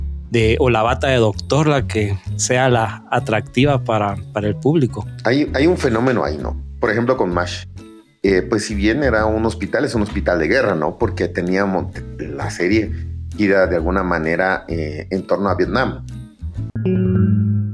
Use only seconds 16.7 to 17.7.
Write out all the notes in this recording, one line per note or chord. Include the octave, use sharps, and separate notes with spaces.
A2
F#3
A2
F#2
G#2